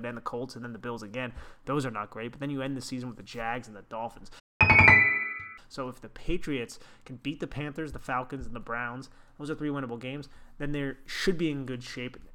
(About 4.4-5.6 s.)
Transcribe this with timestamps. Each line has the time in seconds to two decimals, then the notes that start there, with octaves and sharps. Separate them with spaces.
4.61 D#7
4.70 C#7
4.79 D7
4.88 B6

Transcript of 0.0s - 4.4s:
And the Colts and then the Bills again. Those are not great. But then you end the season with the Jags and the Dolphins.